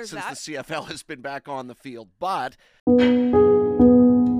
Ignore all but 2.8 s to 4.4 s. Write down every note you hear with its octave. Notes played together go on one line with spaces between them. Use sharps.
B3
G#4
B3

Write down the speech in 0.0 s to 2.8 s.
There's since that. the CFL has been back on the field. But